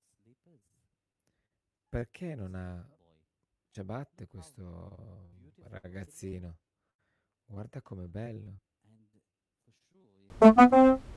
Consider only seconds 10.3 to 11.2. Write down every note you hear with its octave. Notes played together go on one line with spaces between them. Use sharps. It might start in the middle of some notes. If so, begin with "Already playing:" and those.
A3
B3
C4